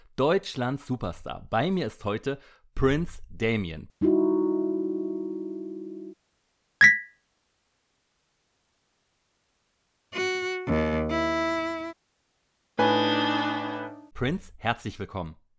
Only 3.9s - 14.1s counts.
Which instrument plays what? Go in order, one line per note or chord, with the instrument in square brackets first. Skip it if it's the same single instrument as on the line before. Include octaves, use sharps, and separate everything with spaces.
[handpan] G3 D#4 E4 F#4
[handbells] G#6 A#6 B6
[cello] F#4
D#2
E4
[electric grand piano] A2 B4 G#5 [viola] D4 D#4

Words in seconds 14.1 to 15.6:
Prince, herzlich willkommen.